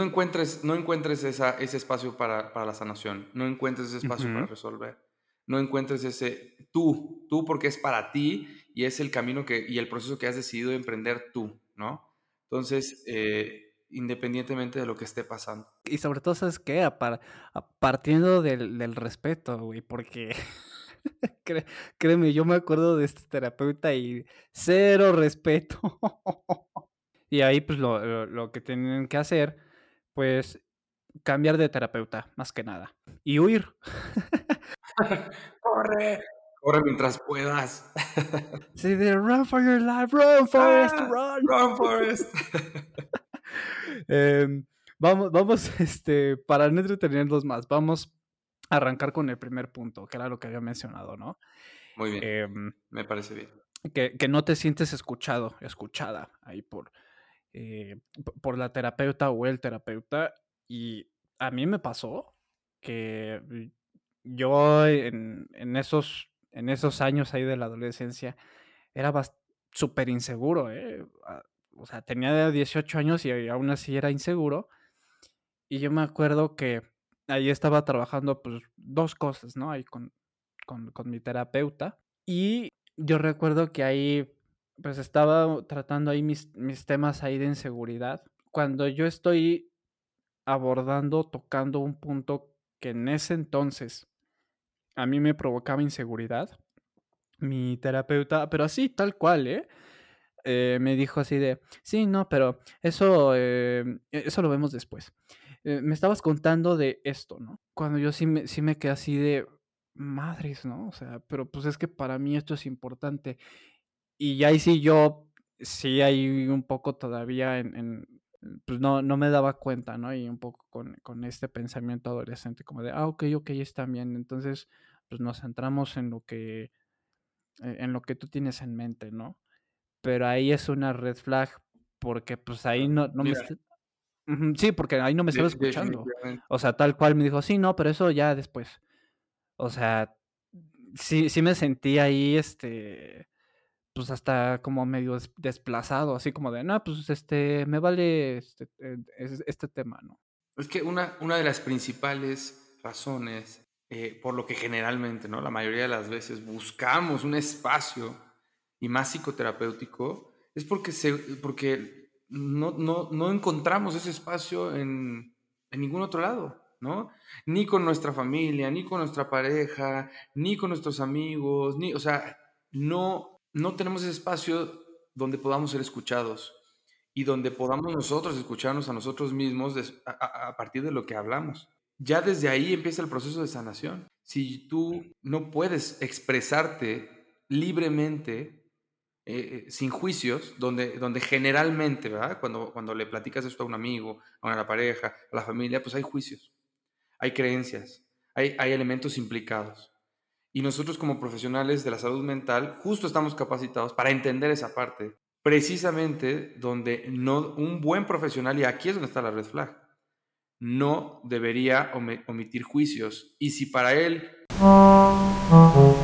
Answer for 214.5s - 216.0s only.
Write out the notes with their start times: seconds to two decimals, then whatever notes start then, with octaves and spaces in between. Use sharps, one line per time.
214.57 G3
215.50 E3
215.73 C#3